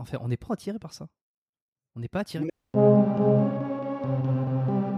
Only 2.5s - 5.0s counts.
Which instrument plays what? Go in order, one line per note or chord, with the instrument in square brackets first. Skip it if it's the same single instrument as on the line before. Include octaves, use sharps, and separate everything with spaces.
[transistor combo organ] C3 [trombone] G#3
[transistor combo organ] G3
[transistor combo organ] C3 [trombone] G#3
[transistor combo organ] C#4
C#4
C#4
C3
C3
C3
G3